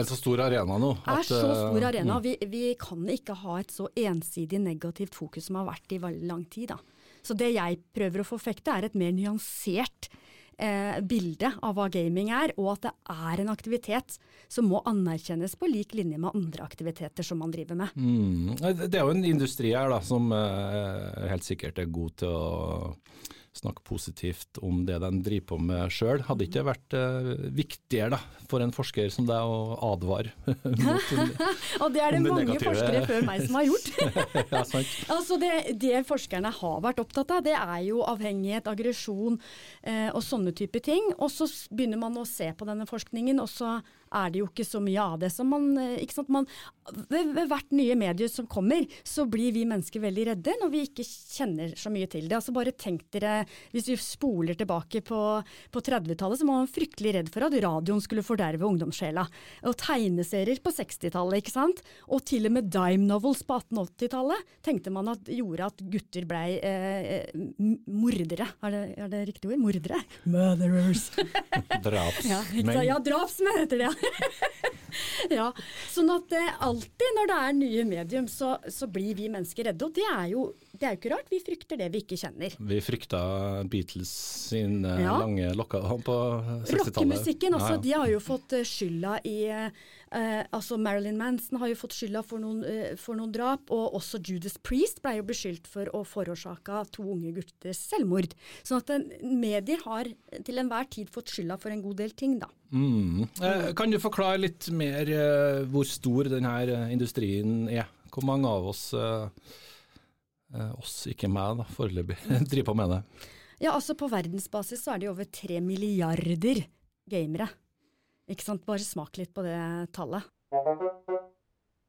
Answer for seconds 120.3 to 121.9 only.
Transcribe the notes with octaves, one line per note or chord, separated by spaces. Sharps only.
C#3
D#3
F#3
F#3